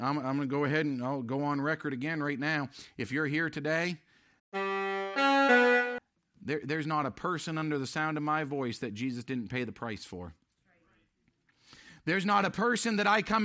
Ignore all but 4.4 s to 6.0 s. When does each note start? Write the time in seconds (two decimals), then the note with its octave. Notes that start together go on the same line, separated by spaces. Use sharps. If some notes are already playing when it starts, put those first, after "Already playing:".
4.53 G3
5.15 C#4
5.48 B3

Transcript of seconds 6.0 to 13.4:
there, there's not a person under the sound of my voice that Jesus didn't pay the price for. There's not a person that I come